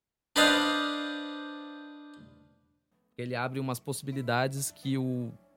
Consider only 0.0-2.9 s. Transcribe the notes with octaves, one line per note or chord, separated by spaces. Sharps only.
D4 B4 C5 D5 D#5 F5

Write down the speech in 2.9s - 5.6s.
Ele abre umas possibilidades que o,